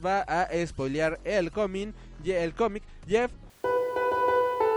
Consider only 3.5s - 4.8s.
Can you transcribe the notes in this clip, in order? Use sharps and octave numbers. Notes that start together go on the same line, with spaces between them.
B4
B4
B4
B4
A4